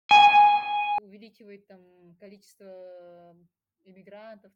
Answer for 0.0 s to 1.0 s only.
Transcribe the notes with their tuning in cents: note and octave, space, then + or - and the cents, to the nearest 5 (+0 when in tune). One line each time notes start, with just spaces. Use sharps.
G#5 -5